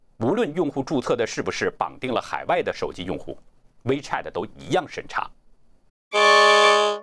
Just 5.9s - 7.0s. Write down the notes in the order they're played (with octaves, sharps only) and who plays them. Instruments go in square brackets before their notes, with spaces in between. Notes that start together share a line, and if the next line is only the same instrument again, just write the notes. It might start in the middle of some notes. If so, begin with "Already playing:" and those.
[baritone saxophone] G#3 [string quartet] D5 C#6 D6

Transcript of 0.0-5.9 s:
无论用户注册的是不是绑定了海外的手机用户，WeChat 都一样审查。